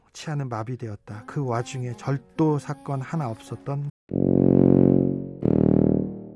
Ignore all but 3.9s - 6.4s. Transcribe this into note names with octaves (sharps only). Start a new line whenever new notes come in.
F#1
D#1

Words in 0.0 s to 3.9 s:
치아는 마비되었다. 그 와중에 절도 사건 하나 없었던